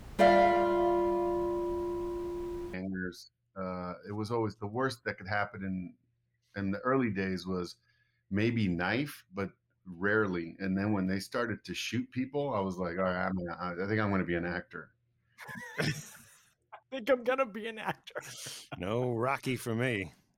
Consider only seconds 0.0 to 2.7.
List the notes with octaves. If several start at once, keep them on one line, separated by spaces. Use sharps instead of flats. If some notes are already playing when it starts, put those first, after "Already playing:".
G3 F4 D5 E5 F5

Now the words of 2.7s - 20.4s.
gangers. Uh, it was always the worst that could happen in in the early days was maybe knife, but rarely. And then when they started to shoot people, I was like, all right, I'm gonna, I I think I'm going to be an actor. I think I'm gonna be an actor. no Rocky for me.